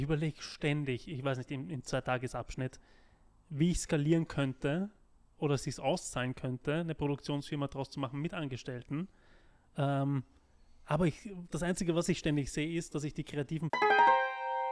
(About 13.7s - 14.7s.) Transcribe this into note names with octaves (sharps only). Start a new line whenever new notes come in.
B5
G#4
G5
A#5
C5